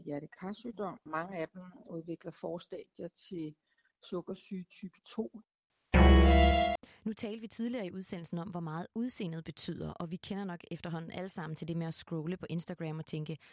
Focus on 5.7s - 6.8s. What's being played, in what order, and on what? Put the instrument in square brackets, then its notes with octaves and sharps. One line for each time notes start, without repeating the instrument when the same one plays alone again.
[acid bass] C#2 [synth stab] B2 F3 G3 [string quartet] E4 F#4 G#4
[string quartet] E5 F5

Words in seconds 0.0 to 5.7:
hjertekarsygdom. Mange af dem udvikler forstadier til sukkersyge type 2.